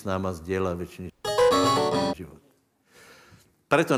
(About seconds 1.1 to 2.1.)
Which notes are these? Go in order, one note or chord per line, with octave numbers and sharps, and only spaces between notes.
G#4 D#5
G#4 B4 C5
F#2 C#4 C#5 D5 E5
C3 C#4 G#4 E5 C#6
F#3 A3 D4
F2 C#3 G3